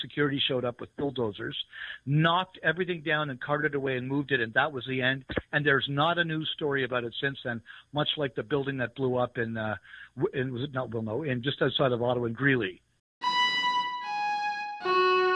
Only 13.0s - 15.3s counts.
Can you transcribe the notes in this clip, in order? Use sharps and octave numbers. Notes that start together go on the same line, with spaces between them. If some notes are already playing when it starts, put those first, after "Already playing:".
B5
G#5
F#4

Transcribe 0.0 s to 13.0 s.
Security showed up with bulldozers, knocked everything down and carted away and moved it, and that was the end. And there's not a news story about it since then, much like the building that blew up in, uh, w- in was it not, well, no, in just outside of Ottawa in Greely